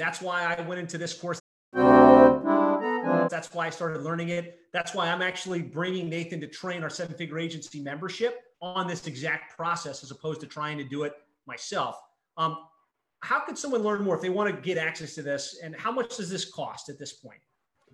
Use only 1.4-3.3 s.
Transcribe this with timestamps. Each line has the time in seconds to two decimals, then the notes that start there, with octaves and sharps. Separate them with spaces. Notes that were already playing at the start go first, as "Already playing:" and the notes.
1.75 D2 C3 G3 C4 F#4 G5
2.43 G3 G#3 D4 E4
2.81 B3 A4 A#5
3.03 E3 F3 G#3 C4 D4 G#5